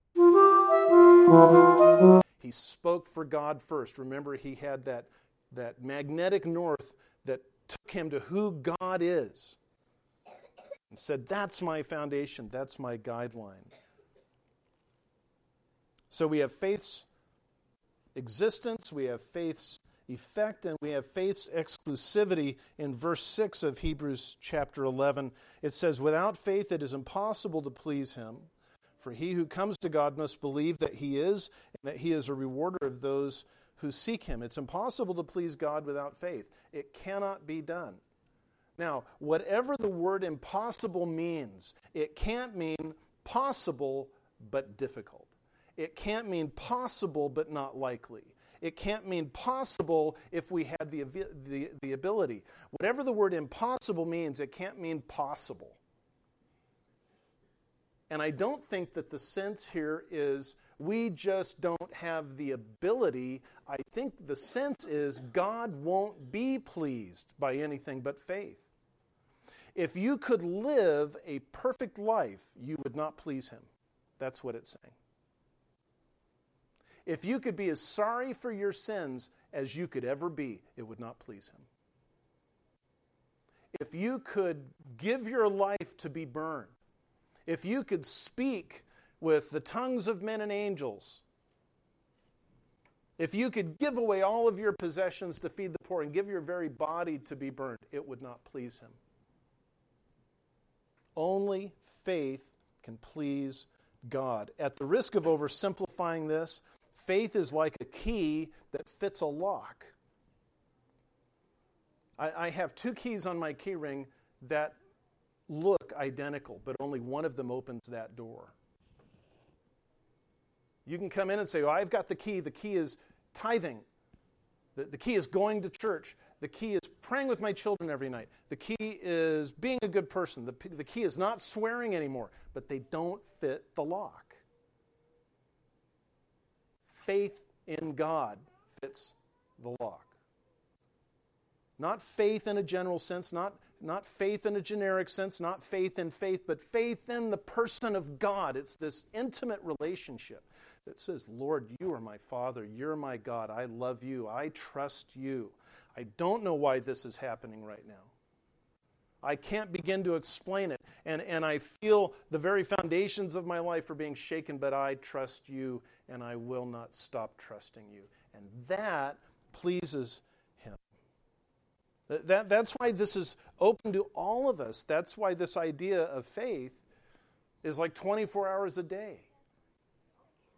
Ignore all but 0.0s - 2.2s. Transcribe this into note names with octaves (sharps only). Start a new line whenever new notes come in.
F4
G4
E5
F4
E3
F4
D#5
F#3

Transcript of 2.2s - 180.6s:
He spoke for God first. Remember, he had that, that magnetic north that took him to who God is and said, That's my foundation, that's my guideline. So we have faith's existence, we have faith's effect, and we have faith's exclusivity in verse 6 of Hebrews chapter 11. It says, Without faith it is impossible to please him. For he who comes to God must believe that he is, and that he is a rewarder of those who seek him. It's impossible to please God without faith. It cannot be done. Now, whatever the word impossible means, it can't mean possible but difficult. It can't mean possible but not likely. It can't mean possible if we had the, the, the ability. Whatever the word impossible means, it can't mean possible. And I don't think that the sense here is we just don't have the ability. I think the sense is God won't be pleased by anything but faith. If you could live a perfect life, you would not please Him. That's what it's saying. If you could be as sorry for your sins as you could ever be, it would not please Him. If you could give your life to be burned, if you could speak with the tongues of men and angels, if you could give away all of your possessions to feed the poor and give your very body to be burned, it would not please him. Only faith can please God. At the risk of oversimplifying this, faith is like a key that fits a lock. I, I have two keys on my key ring that look identical, but only one of them opens that door. You can come in and say, oh, I've got the key. The key is tithing. The, the key is going to church. The key is praying with my children every night. The key is being a good person. The, the key is not swearing anymore. But they don't fit the lock. Faith in God fits the lock. Not faith in a general sense, not, not faith in a generic sense, not faith in faith, but faith in the person of God. It's this intimate relationship that says, Lord, you are my Father, you're my God, I love you, I trust you. I don't know why this is happening right now. I can't begin to explain it. And, and I feel the very foundations of my life are being shaken, but I trust you and I will not stop trusting you. And that pleases him. that, that's why this is open to all of us. That's why this idea of faith is like 24 hours a day.